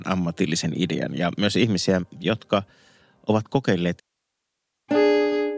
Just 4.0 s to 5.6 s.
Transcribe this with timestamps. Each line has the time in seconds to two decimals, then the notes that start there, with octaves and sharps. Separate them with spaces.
4.91 D4 G#4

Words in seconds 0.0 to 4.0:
ammatillisen idean ja myös ihmisiä, jotka ovat kokeilleet